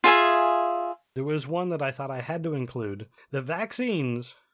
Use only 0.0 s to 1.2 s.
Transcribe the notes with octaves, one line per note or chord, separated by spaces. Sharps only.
F4 G#4 E5 G#5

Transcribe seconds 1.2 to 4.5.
There was one that I thought I had to include. The vaccines,